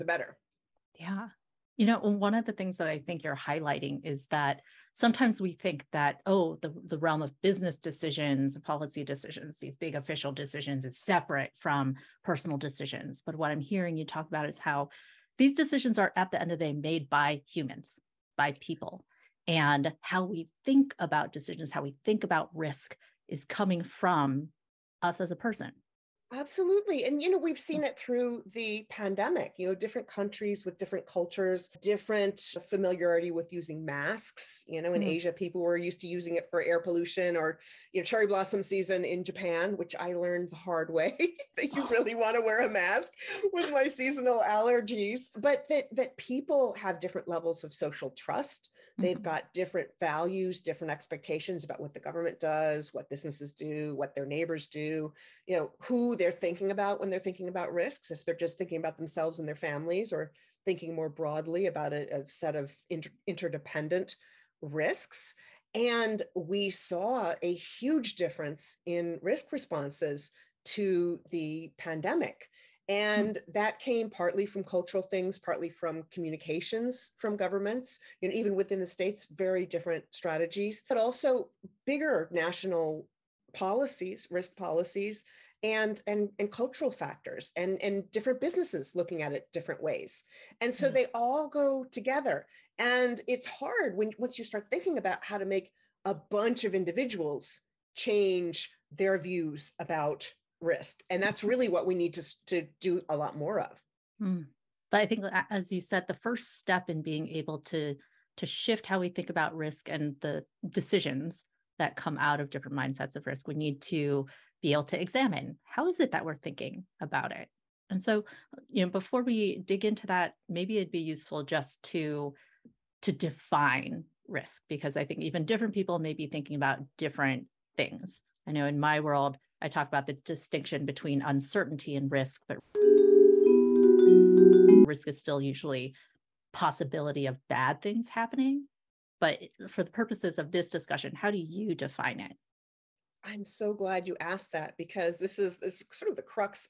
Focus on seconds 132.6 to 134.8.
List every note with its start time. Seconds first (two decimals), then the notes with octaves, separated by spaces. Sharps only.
132.75 G#4
132.81 B3 D4 F#4 G4
132.98 G4
133.43 B3 E4
133.76 G4
133.83 F#4
133.99 F#4
134.06 F#3 B3 E4
134.37 G4
134.53 F#4
134.69 G#3 B3 D#4 F#4